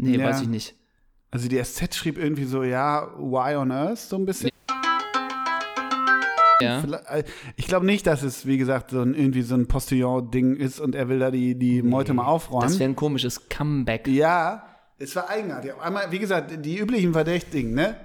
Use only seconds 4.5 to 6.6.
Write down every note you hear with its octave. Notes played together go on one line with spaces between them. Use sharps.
C4
E4
G#4
C4
C4
E4
G#4
C4
C4
G4
A#4
E5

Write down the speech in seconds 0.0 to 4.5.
Nee, Ja. weiß ich nicht. Also die SZ schrieb irgendwie so, ja, why on earth, so ein bisschen.